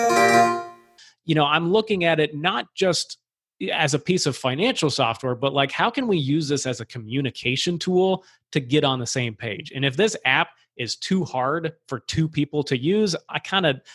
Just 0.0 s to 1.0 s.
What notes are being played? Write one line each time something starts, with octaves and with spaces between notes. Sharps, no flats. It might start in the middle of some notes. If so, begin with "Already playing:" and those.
Already playing: A#3
F4
A#2 G4
G4
F4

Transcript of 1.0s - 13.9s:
you know, I'm looking at it not just as a piece of financial software, but like how can we use this as a communication tool to get on the same page? And if this app is too hard for two people to use, I kind of